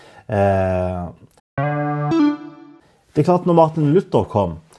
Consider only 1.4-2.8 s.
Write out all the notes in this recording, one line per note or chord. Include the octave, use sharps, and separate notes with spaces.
C#3
D3
E4
D4